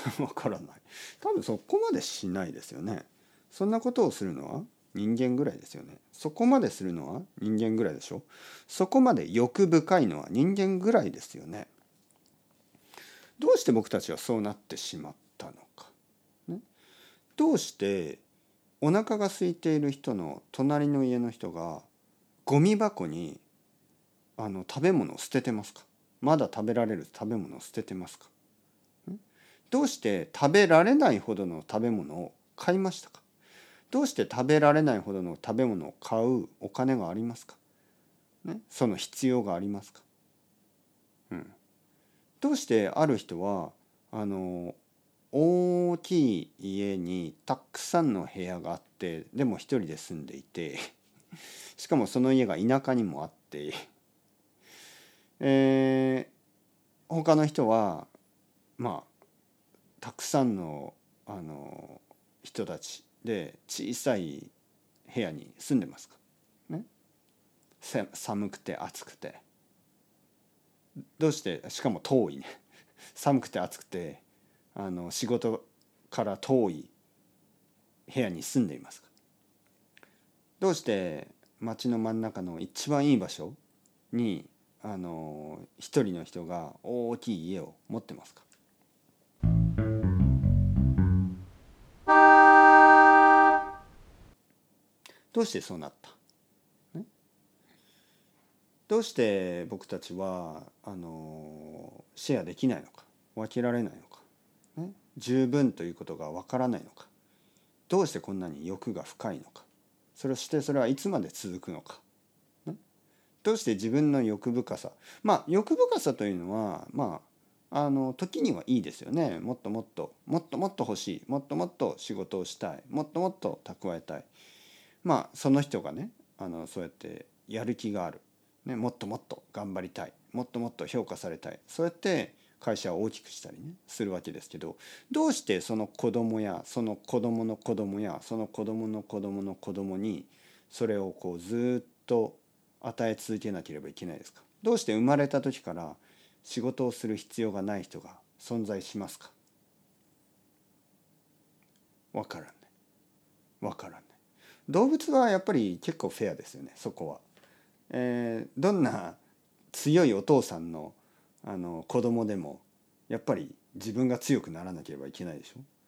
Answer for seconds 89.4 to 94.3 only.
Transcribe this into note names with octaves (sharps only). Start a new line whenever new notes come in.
A1
A2
F#2
C2
F#1
C2
F#2
D#4 G4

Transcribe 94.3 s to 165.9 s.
どうしてそうなった、ね、どうして僕たちはあのシェアできないのか分けられないのか、ね、十分ということが分からないのかどうしてこんなに欲が深いのかそれをしてそれはいつまで続くのか、ね、どうして自分の欲深さまあ欲深さというのはまああの時にはいいですよね。もっともっともっともっと欲しいもっともっと仕事をしたいもっともっと蓄えたい。まあその人がねあのそうやってやる気がある、ね、もっともっと頑張りたいもっともっと評価されたい。そうやって会社を大きくしたりねするわけですけどどうしてその子供やその子供の子供やその子供の子供の子供にそれをこうずっと与え続けなければいけないですか？どうして生まれた時から仕事をする必要がない人が存在しますか？わからないわからない動物はやっぱり結構フェアですよねそこは。えー、どんな強いお父さんのあの子供でもやっぱり自分が強くならなければいけないでしょ？